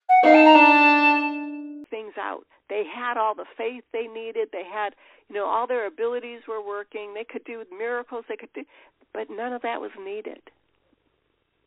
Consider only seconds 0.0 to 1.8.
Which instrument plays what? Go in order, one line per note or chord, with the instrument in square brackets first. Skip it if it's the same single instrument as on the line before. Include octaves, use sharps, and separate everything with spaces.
[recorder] F#5
[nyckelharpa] D#4 [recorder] F5
[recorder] A5
A#5
[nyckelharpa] D4 [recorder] A5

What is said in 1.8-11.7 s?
things out. They had all the faith they needed. They had, you know, all their abilities were working. They could do miracles. They could do, but none of that was needed.